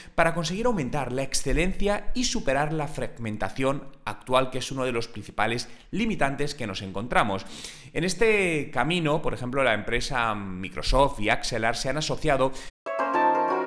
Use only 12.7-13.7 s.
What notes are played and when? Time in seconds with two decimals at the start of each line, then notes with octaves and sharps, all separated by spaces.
12.86 C#5 E5
12.99 A#3 C#4 C5
13.13 F3 D#4 A#4 A5
13.35 A#4 C5
13.48 C#4 F#4 A#4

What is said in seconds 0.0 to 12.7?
para conseguir aumentar la excelencia y superar la fragmentación actual, que es uno de los principales limitantes que nos encontramos. En este camino, por ejemplo, la empresa Microsoft y Axelar se han asociado